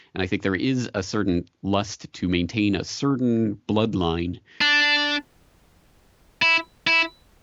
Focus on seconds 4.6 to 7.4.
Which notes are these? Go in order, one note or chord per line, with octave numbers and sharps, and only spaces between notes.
D4
E4
E4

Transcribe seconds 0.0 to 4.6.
And I think there is a certain lust to maintain a certain bloodline